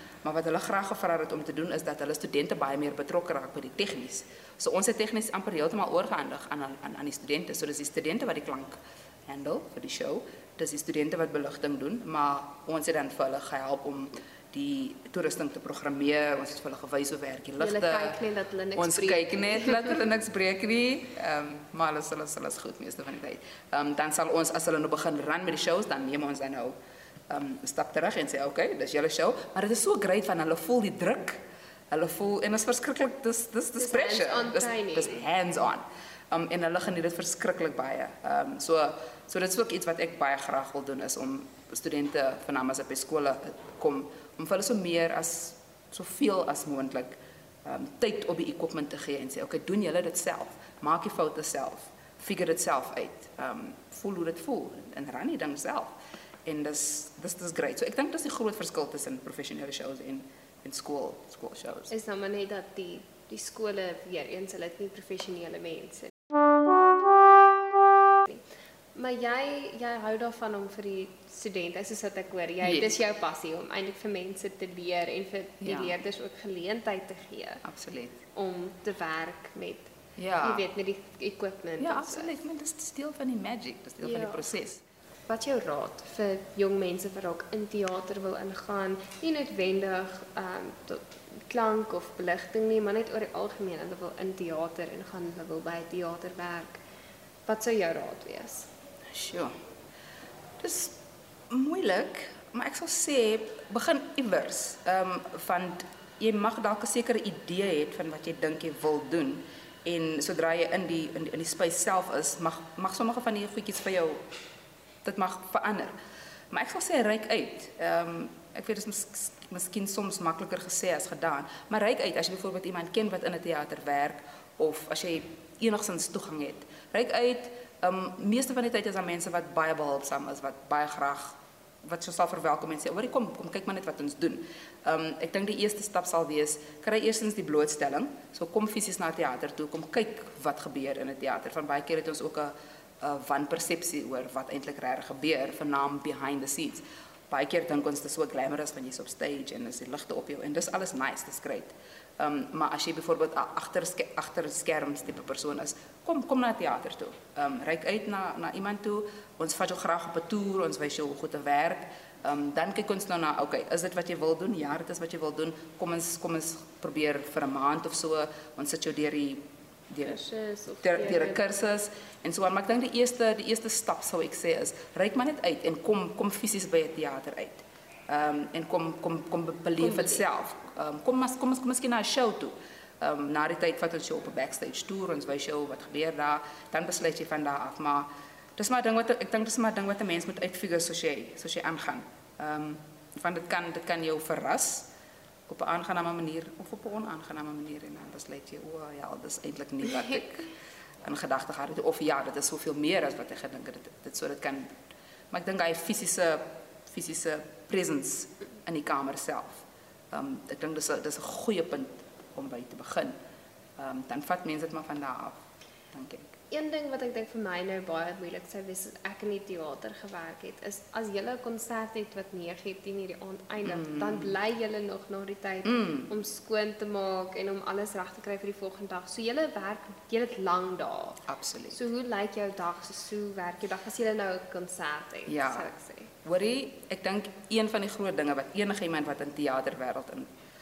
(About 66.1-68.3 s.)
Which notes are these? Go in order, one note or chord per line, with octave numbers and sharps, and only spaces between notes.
D4
F#4
G4
G4